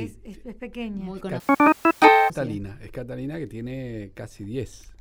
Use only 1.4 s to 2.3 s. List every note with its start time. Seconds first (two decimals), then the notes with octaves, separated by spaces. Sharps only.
1.49 C#4
1.60 D4
1.66 D#4
1.85 E4
2.02 D#4 A4 C5 D#5 G5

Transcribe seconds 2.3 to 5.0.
Catalina. Es Catalina que tiene casi 10.